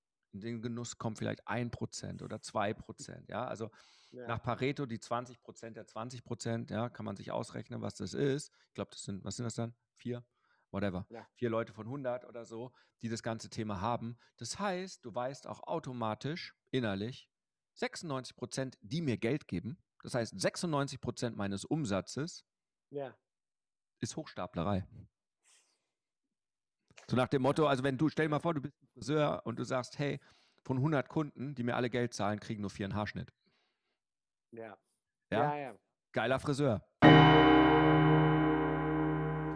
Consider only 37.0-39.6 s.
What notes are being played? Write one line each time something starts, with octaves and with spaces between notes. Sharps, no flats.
C2 D#3 C#4 A#6